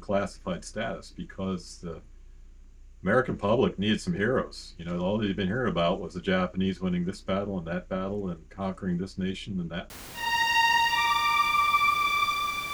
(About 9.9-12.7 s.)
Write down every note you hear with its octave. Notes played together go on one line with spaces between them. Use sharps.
A#5
D6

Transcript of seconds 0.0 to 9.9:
classified status, because the American public needed some heroes. You know, all they'd been hearing about was the Japanese winning this battle and that battle and conquering this nation and that